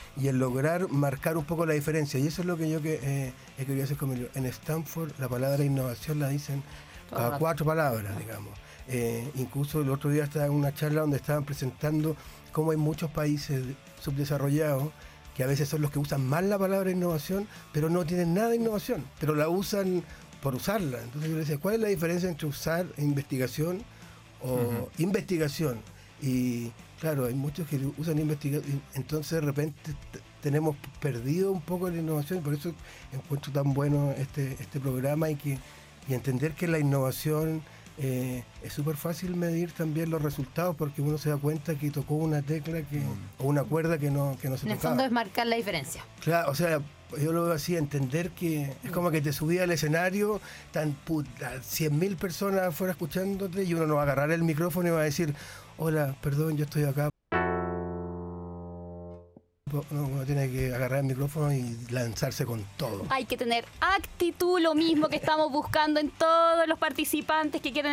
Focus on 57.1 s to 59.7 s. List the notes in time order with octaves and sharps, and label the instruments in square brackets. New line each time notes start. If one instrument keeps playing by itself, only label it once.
[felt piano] F2 [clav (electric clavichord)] E4 F#4 A4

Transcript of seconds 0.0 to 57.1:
y en lograr marcar un poco la diferencia. Y eso es lo que yo que, eh, he querido hacer con mi libro. En Stanford la palabra innovación la dicen rato. cuatro palabras, digamos. Eh, incluso el otro día estaba en una charla donde estaban presentando cómo hay muchos países subdesarrollados que a veces son los que usan más la palabra innovación, pero no tienen nada de innovación, pero la usan por usarla. Entonces yo le decía, ¿cuál es la diferencia entre usar investigación o investigación? Y claro, hay muchos que usan investigación, entonces de repente tenemos perdido un poco la innovación, por eso encuentro tan bueno este, este programa y que y entender que la innovación eh, es súper fácil medir también los resultados porque uno se da cuenta que tocó una tecla que, o una cuerda que no, que no se En el tocaba. fondo es marcar la diferencia. Claro, o sea, yo lo veo así, entender que es como que te subí al escenario, tan puta, 100.000 personas afuera escuchándote y uno no va a agarrar el micrófono y va a decir, hola, perdón, yo estoy acá.